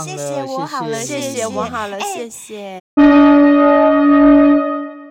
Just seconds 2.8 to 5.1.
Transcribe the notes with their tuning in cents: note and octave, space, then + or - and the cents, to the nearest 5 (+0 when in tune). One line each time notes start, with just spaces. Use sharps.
D4 -35 D#5 +0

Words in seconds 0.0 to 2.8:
谢谢我好了，谢谢我好了，谢谢。